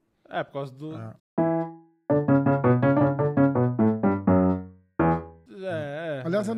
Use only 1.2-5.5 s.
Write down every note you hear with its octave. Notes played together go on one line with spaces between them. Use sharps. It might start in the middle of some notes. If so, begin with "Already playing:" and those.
E3 E4
D3 D4
C#3 C#4
C#3 C#4
B2 B3
C#3 C#4
D4
C#3 C#4
D3 D4
C#3 C#4
B2 B3
A2 A3
G2 G3
F#2 F#3
E2 E3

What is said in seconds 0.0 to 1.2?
É, por causa do. É.